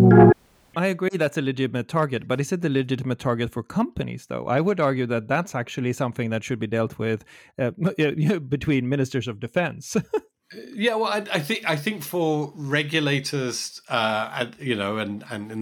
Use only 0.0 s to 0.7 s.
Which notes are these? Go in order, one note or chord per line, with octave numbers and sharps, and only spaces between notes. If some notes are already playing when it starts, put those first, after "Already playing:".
Already playing: A#2 F#3
F4 G#4